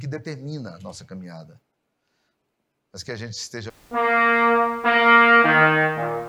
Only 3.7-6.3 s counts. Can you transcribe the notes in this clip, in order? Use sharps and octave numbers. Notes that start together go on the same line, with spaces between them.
A#3
A#3
D#3
A#2